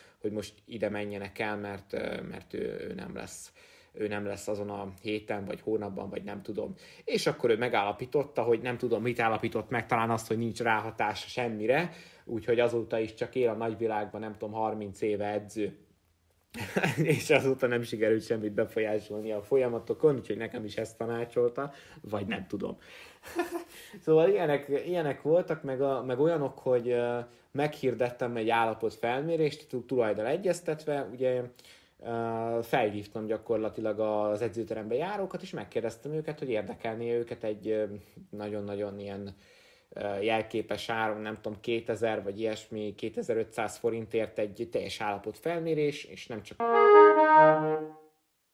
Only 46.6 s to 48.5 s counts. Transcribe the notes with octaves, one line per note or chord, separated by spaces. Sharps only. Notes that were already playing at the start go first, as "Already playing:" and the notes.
Already playing: A#3
G#4
D#4
D#4
D#3
D#3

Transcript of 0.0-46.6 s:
hogy most ide menjenek el, mert, mert ő, ő nem lesz ő nem lesz azon a héten, vagy hónapban, vagy nem tudom. És akkor ő megállapította, hogy nem tudom, mit állapított meg, talán azt, hogy nincs ráhatása semmire, úgyhogy azóta is csak él a nagyvilágban, nem tudom, 30 éve edző. és azóta nem sikerült semmit befolyásolni a folyamatokon, úgyhogy nekem is ezt tanácsolta, vagy nem tudom. szóval ilyenek, ilyenek voltak, meg, a, meg olyanok, hogy meghirdettem egy állapot felmérést, tulajdon egyeztetve, ugye felhívtam gyakorlatilag az edzőterembe járókat, és megkérdeztem őket, hogy érdekelné őket egy nagyon-nagyon ilyen jelképes áron, nem tudom, 2000 vagy ilyesmi, 2500 forintért egy teljes állapotfelmérés, és nem csak